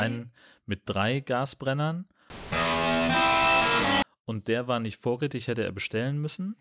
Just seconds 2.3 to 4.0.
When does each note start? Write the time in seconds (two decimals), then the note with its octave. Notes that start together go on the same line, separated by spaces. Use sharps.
2.52 E2
3.10 C4 E4
3.61 A#3 E4
3.79 G2 C#4